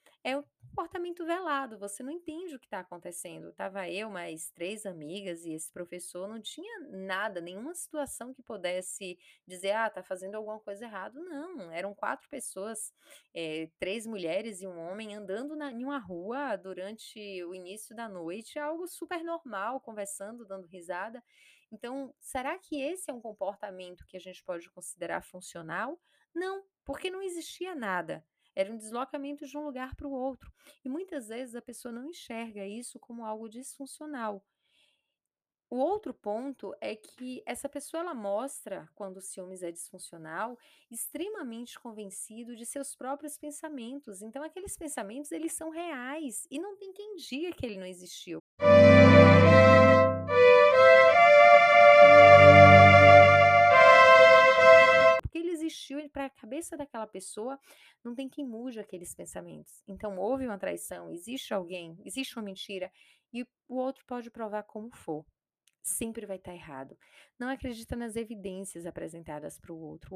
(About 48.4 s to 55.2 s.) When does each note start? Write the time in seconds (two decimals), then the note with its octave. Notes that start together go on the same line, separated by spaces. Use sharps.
48.61 G2 E3 A3 C4 B4 D5
49.46 C5 E5
50.32 B4 D5
50.74 C5 E5
51.16 D5 F5
52.02 G2 D3 G3
53.72 C5 E5
54.57 C5 E5